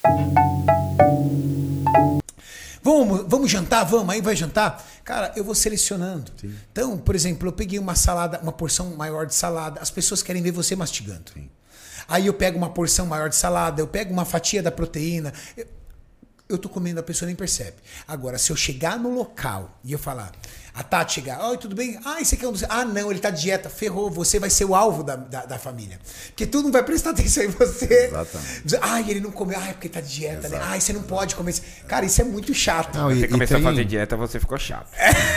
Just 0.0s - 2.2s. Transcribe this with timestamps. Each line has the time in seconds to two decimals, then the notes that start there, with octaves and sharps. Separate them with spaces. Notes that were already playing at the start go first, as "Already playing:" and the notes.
0.05 F#1 F#2 D3 E5 G#5
0.37 F#5 A5
0.68 E5 G#5
0.99 F#1 F#2 D3 D5 F#5
1.87 A5
1.94 D3 E5 G#5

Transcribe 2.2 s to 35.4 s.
Vamos, vamos jantar? Vamos, aí vai jantar? Cara, eu vou selecionando. Então, por exemplo, eu peguei uma salada, uma porção maior de salada. As pessoas querem ver você mastigando. Aí eu pego uma porção maior de salada, eu pego uma fatia da proteína. Eu, eu tô comendo, a pessoa nem percebe. Agora, se eu chegar no local e eu falar, a Tati chegar, oi, tudo bem? Ah, esse aqui é um dos... Ah, não, ele tá de dieta, ferrou, você vai ser o alvo da, da, da família. Porque todo mundo vai prestar atenção em você. Exatamente. Dizer, Ai, ele não comeu, ai, porque tá de dieta, né? Ai, você não pode comer. Cara, isso é muito chato. Não, e, Você começou tem, a fazer dieta, você ficou chato.